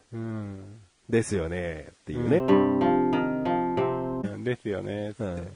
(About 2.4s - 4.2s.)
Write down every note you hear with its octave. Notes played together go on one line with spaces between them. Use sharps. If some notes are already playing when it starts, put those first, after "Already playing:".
Already playing: C3 C4
G2 G3
F3
D#3
F3
C3 C4